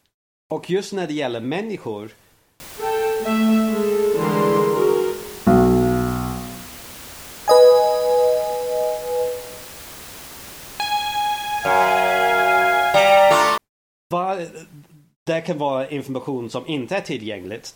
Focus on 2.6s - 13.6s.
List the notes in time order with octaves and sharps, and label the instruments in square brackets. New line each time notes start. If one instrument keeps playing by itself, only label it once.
[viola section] A4 G5
A3 E5
G#3 A4
D3 E3 G3 G#3 A#4 C6
F#4 G#4 A#4
[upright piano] B1
[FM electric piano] B4 D#5 G#5
[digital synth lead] G#5
[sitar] F#2 [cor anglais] F5
[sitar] G3 [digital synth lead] A#5
[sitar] A3 F4 [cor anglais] D4